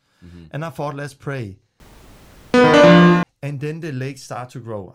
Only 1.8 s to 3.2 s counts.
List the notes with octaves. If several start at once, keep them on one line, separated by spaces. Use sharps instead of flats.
B3
D#3
D4
F3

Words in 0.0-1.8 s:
mm-hmm. and I thought, let's pray.